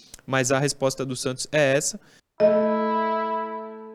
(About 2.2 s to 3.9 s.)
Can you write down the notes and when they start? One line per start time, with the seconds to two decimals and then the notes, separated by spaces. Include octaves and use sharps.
2.40 A3 E4 D#5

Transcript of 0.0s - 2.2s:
mas a resposta do Santos é essa.